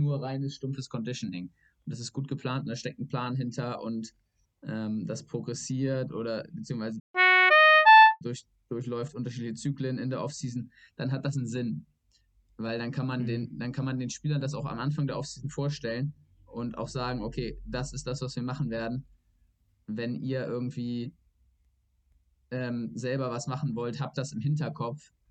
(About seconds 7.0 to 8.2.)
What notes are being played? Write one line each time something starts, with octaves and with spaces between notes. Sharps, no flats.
F#4
D#5
A5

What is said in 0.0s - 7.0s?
nur reines stumpfes Conditioning das ist gut geplant und da steckt ein Plan hinter und ähm, das progressiert oder beziehungsweise